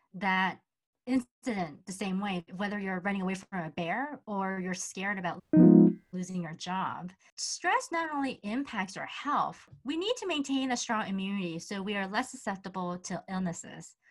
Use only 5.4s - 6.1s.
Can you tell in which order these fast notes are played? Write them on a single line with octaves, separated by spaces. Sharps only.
D#4 F3 B3 F4 G#3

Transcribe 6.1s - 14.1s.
losing your job. Stress not only impacts our health, we need to maintain a strong immunity so we are less susceptible to illnesses.